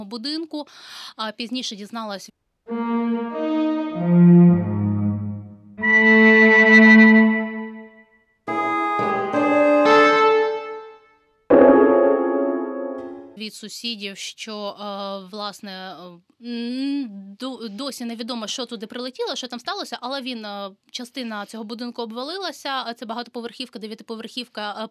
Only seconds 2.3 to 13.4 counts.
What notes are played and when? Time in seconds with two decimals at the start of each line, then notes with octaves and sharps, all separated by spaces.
2.70 A#3
3.33 D#4
3.95 F3
4.52 G#2
5.83 A3 B5
8.48 E4 G#4
8.99 G#3 G4
9.33 D4 G#4 C5 D5
9.85 A4
11.50 C4 C#4 E4 F4 G#4 A4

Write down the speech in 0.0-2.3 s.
будинку. А пізніше дізналась